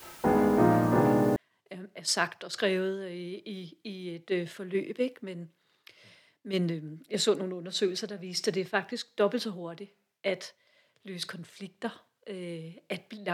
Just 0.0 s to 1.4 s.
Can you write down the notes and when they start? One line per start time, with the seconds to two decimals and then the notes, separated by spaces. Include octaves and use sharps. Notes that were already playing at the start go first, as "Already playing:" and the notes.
0.24 A1 G2 D#3 G#3 B3
0.58 A#2 F3 A#3 D#4
0.92 C3 D#3 G#3 B3 D4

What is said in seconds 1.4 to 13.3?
er, er sagt og skrevet i, i, i et øh, forløb. Ikke? Men, men øh, jeg så nogle undersøgelser, der viste, at det er faktisk dobbelt så hurtigt at løse konflikter, øh, at